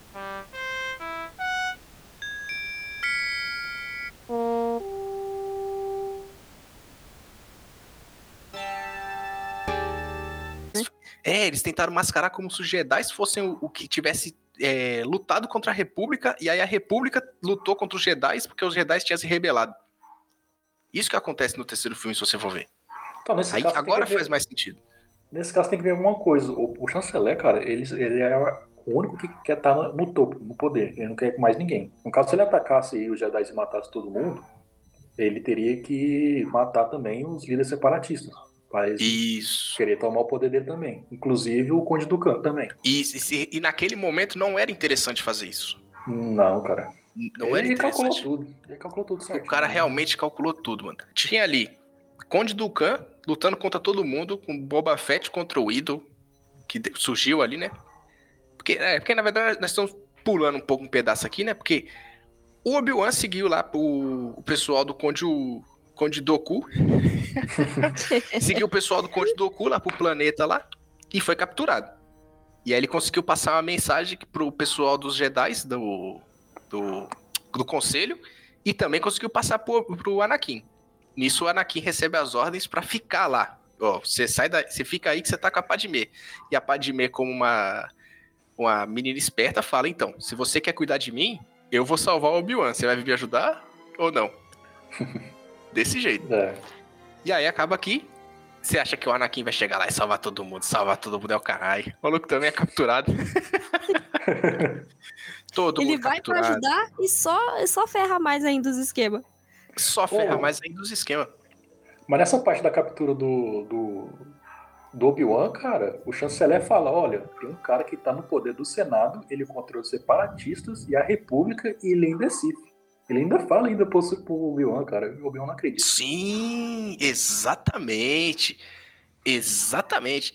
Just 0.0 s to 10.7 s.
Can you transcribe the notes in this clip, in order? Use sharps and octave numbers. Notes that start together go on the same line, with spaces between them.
G3
C5
E4
F#5
G#6
D7
F6 B6 C#7
A#3
G4
G3 A5 E6
D#2 G4 G#4 D5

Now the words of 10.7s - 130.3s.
né? É, eles tentaram mascarar como se os Jedi fossem o, o que tivesse é, lutado contra a República, e aí a República lutou contra os Jedi porque os Jedi tinham se rebelado. Isso que acontece no terceiro filme, se você for ver. Então, nesse Aí, agora ver- faz mais sentido. Nesse caso tem que ver alguma coisa. O, o chanceler, cara, ele, ele é o único que quer estar no, no topo, no poder. Ele não quer mais ninguém. No caso, se ele atacasse aí os Jedi e matasse todo mundo, ele teria que matar também os líderes separatistas. Para eles Isso. querer tomar o poder dele também. Inclusive o Conde do também. E, e e naquele momento não era interessante fazer isso. Não, cara. Não era ele calculou interessante. tudo. Ele calculou tudo certo. O cara realmente calculou tudo, mano. Tinha ali Conde Dukan lutando contra todo mundo, com Boba Fett contra o Idol, que surgiu ali, né? Porque, é, porque na verdade nós estamos pulando um pouco um pedaço aqui, né? Porque o Obi-Wan seguiu lá o, o pessoal do Conde, Conde Doku. seguiu o pessoal do Conde Doku lá pro planeta lá e foi capturado. E aí ele conseguiu passar uma mensagem pro pessoal dos Jedi do, do, do conselho e também conseguiu passar pro, pro Anakin. Nisso o Anakin recebe as ordens pra ficar lá. Ó, você sai da, você fica aí que você tá com a Padmé. E a Padmé como uma uma menina esperta fala, então, se você quer cuidar de mim, eu vou salvar o Obi-Wan. Você vai vir me ajudar ou não? Desse jeito. É. E aí acaba aqui. Você acha que o Anakin vai chegar lá e salvar todo mundo? Salvar todo mundo é o caralho. O maluco também é capturado. todo Ele mundo vai pra capturado. ajudar e só, só ferra mais ainda os esquemas. Só ferra mais ainda os esquemas. Mas nessa parte da captura do, do, do Obi-Wan, cara, o chanceler fala: olha, tem um cara que tá no poder do Senado, ele controla os separatistas e a República e ele ainda é Sith. Ele ainda fala ainda pro, pro Obi-Wan, cara. O Obi-Wan não acredita. Sim, exatamente. Exatamente.